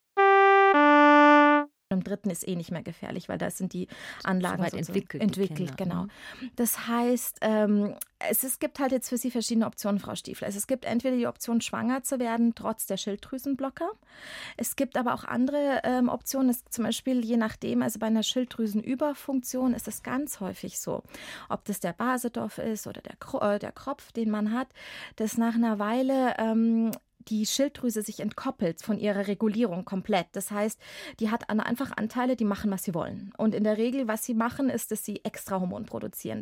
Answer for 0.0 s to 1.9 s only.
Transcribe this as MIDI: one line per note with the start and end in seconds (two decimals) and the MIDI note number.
0.18 0.71 67
0.74 1.60 62